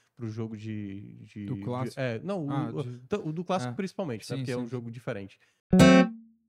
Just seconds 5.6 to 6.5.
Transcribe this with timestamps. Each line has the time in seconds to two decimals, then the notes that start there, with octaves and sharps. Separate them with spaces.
5.73 F#3
5.79 A3 C4